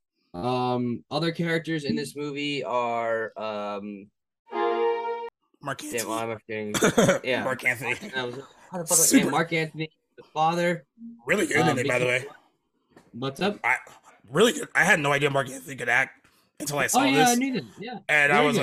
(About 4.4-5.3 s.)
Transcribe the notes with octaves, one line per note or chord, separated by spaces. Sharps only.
A#3 F4 G#4 A#4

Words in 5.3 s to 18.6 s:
Marc Anthony. Damn, am forgetting? yeah. Marc Anthony. I Super- yeah, Marc Anthony, the father. Really good uh, in it, by the way. What's up? I really good. I had no idea Marc Anthony could act until I saw Oh yeah, I this, knew that. Yeah, and I was good.